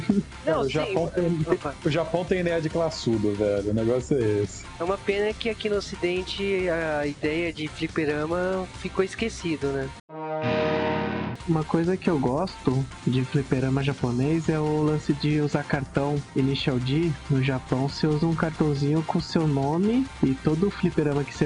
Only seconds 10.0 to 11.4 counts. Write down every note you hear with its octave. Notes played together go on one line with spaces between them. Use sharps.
D#3
F2 B2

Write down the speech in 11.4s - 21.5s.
Uma coisa que eu gosto de fliperama japonês é o lance de usar cartão Initial D. No Japão, você usa um cartãozinho com o seu nome e todo fliperama que você